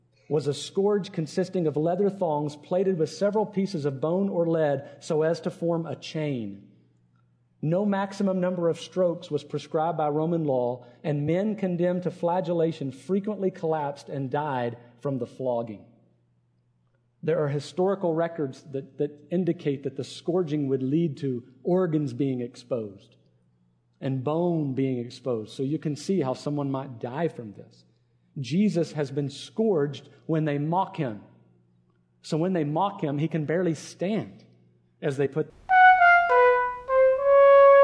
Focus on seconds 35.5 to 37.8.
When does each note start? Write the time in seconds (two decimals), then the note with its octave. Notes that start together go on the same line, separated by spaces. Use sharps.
35.70 F#5
35.99 F5
36.30 B4
36.89 C5
37.19 C#5